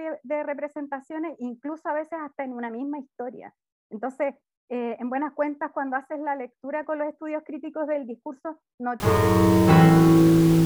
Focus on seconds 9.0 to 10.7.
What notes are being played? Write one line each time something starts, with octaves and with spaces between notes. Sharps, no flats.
F#2 A2 G#3
E3 C4 C#4 E4 F#4 B4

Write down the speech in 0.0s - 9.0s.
de, representaciones, incluso a veces hasta en una misma historia. Entonces, eh, en buenas cuentas, cuando haces la lectura con los estudios críticos del discurso, no